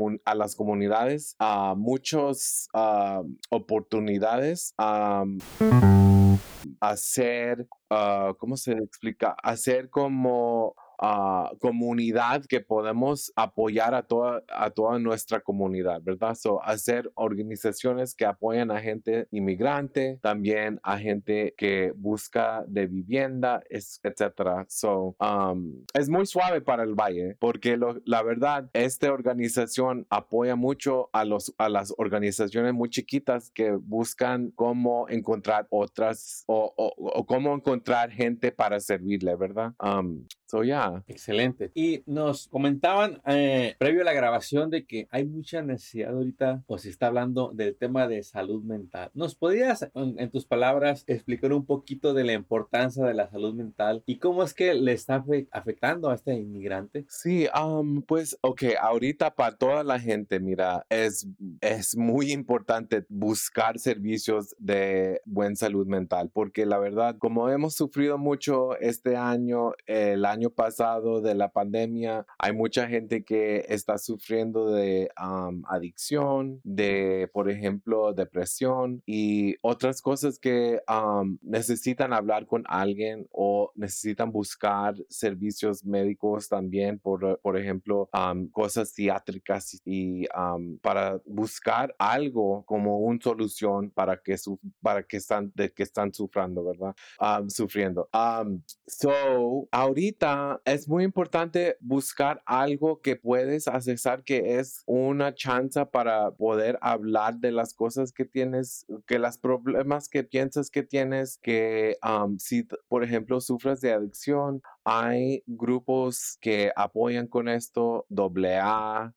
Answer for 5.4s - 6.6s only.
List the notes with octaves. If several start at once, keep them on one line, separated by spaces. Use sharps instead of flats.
A3
B2
G2